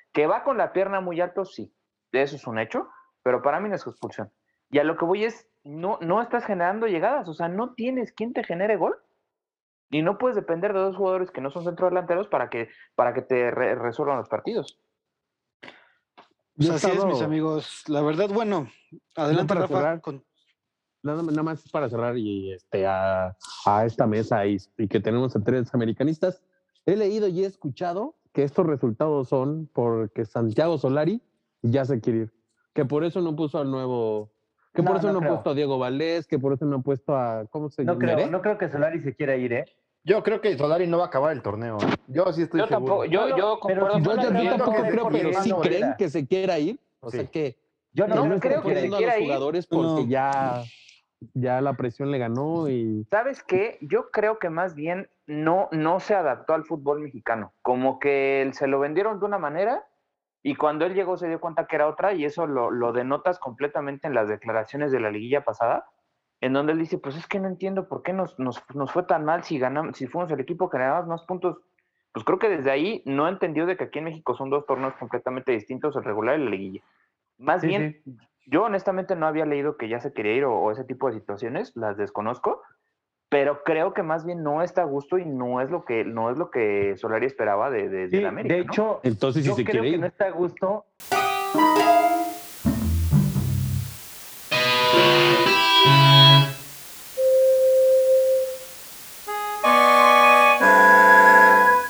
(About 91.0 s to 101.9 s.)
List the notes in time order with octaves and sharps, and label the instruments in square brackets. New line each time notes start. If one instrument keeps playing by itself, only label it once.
[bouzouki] G4 [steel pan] F#5 D#6
[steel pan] D#4 B5
[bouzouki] E4 F5 [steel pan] G#4
[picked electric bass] D1 A3 A#3 C4
E2
C2 D3 F#3 G3
F#1 C2 G2
[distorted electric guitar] B4 D#5
[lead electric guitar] F4 C#5
[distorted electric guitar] E4 [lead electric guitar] G4
[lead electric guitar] C#3
[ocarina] C5
[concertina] G#4
[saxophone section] B3 D#5 [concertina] D5 G#5 C#6 [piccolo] C6
[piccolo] D#7
[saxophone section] G2 A3 C4 [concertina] B4 [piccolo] G#6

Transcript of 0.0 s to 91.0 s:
Que va con la pierna muy alto, sí. Eso es un hecho. Pero para mí no es expulsión. Y a lo que voy es, no, no estás generando llegadas. O sea, no tienes quien te genere gol. Y no puedes depender de dos jugadores que no son centrodelanteros para que, para que te re- resuelvan los partidos. Pues así es, mis amigos. La verdad, bueno, adelante, para Rafa. cerrar. con- Nada, nada más para cerrar y este a, a esta mesa y, y que tenemos a tres americanistas. He leído y he escuchado que estos resultados son porque Santiago Solari ya se quiere ir. Que por eso no puso al nuevo. Que por No, eso no no, ha creo. puesto a Diego Valdés, que por eso no ha puesto a. ¿Cómo se No llama? creo, ¿Meré? no creo que Solari se quiera ir, ¿eh? Yo creo que Solari no va a acabar el torneo. ¿eh? Yo sí estoy Yo seguro. tampoco, yo, yo si Yo, yo- tampoco creo, pero sí no creen que se quiera ir. O sea Sí. que Yo que no no creo está que se poniendo a quiera los ir. jugadores porque No. ya, ya la presión le ganó y ¿Sabes qué? Yo creo que más bien no, no se adaptó al fútbol mexicano. Como que él- se lo vendieron de una manera y cuando él llegó se dio cuenta que era otra y eso lo, lo denotas completamente en las declaraciones de la liguilla pasada, en donde él dice, pues es que no entiendo por qué nos, nos, nos fue tan mal si ganamos, si fuimos el equipo que ganaba más puntos. Pues creo que desde ahí no entendió de que aquí en México son dos torneos completamente distintos, el regular y la liguilla. Más Sí, bien, yo honestamente no había leído que ya se quería ir o, o ese tipo de situaciones, las desconozco, pero creo que más bien no está a gusto y no es lo que no es lo que Solari esperaba de, de, Sí, del América. de ¿no? hecho, entonces si yo se creo quiere que ir. no está a gusto.